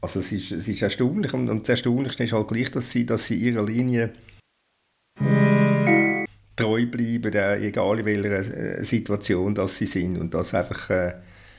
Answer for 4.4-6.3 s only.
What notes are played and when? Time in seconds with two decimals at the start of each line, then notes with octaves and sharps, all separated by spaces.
5.20 C#3 E3 G3 G#3
5.87 E4 F#4 F5 B6 C#7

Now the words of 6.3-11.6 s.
treu bleiben, egal in welcher äh, Situation dass sie sind und das einfach äh,